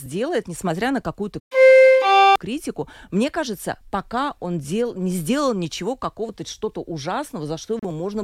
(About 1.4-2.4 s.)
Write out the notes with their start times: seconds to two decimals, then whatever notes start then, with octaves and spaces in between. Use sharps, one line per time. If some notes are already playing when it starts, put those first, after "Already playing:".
1.54 C5
2.05 G4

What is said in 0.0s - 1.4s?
делает, несмотря на какую-то